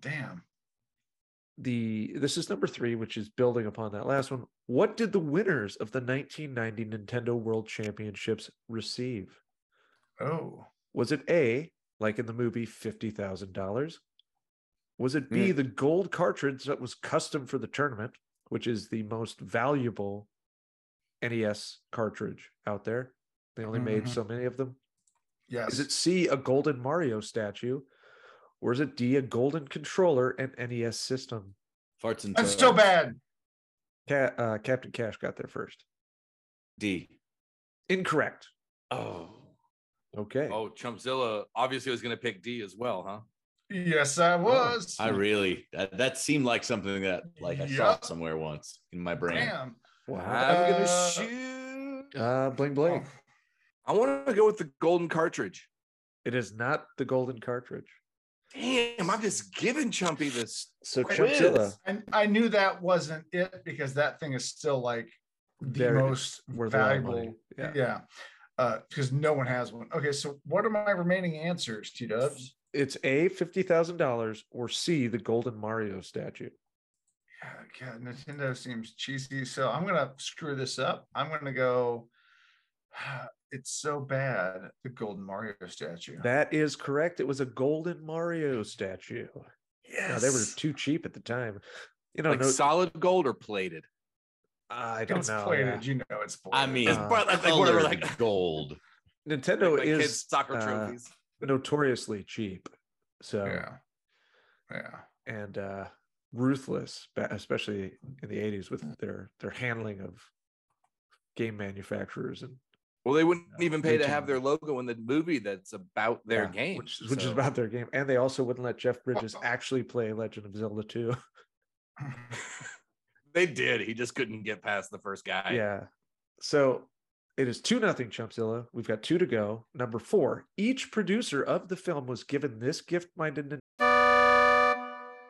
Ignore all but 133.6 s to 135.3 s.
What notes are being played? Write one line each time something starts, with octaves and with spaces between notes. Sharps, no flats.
B3 D5